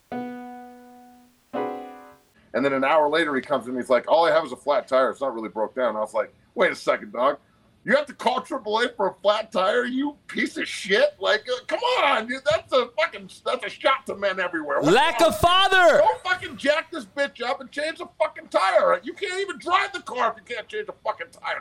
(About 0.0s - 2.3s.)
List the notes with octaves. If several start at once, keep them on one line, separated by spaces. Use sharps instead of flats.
B3
C4 D4 F#4 G#4 B4